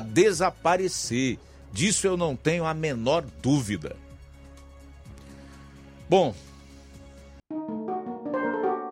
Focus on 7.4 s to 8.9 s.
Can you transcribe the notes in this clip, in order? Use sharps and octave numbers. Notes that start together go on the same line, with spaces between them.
D#4
A3
F#4
A#3
D4
C5
A#3 A#4
A4
F#4 G4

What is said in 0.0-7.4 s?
desaparecer. Disso eu não tenho a menor dúvida. Bom,